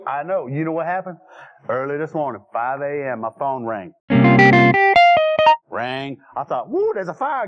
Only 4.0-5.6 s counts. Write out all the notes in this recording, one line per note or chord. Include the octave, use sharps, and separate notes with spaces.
C3 G3 A#3 C#4
F4
G4
F4
G4
F5
D#5
D#5
A#5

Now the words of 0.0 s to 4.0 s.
I know. You know what happened? Early this morning, 5 a.m., my phone rang.